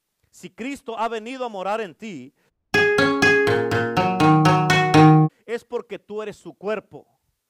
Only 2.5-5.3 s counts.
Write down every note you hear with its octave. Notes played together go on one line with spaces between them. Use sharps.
G#4
C#4
G#4
A#2
A#2
F#3
D#3
F#3
F#4
D#3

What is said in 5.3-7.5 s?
es porque tú eres su cuerpo.